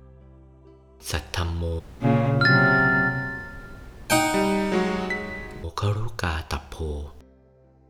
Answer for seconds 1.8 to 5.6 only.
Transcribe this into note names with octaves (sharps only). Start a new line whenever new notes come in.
A#2 C#3 A#3
C3 F#3 F6 A6
D#4 F#5 G5
G3
F#3 G#3 F#4
B6